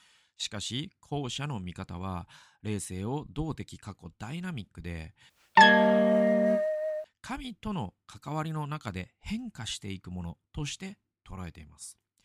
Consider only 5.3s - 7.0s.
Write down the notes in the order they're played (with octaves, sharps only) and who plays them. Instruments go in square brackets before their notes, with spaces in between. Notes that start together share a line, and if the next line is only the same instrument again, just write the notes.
[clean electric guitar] G3 A#3 [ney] D#5 [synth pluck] A5 G#6